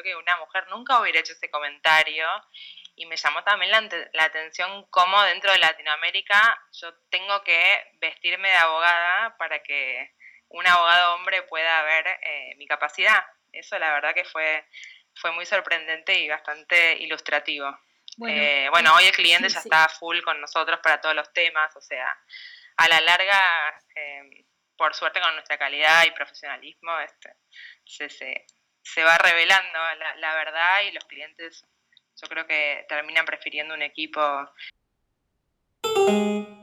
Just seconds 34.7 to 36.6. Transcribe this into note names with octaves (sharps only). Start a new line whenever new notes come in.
A4
G4
G#3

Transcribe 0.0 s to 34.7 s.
que una mujer nunca hubiera hecho ese comentario y me llamó también la, atención cómo dentro de Latinoamérica yo tengo que vestirme de abogada para que un abogado hombre pueda ver eh, mi capacidad. Eso la verdad que fue, fue muy sorprendente y bastante ilustrativo. Bueno, eh, bueno hoy el cliente ya está full con nosotros para todos los temas, o sea, a la larga, eh, por suerte con nuestra calidad y profesionalismo, este, se, se, se va revelando la, la verdad y los clientes yo creo que terminan prefiriendo un equipo